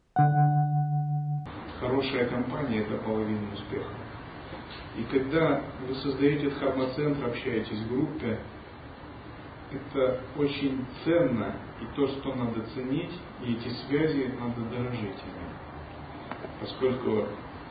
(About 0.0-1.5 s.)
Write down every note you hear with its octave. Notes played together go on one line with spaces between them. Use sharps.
D3 F#5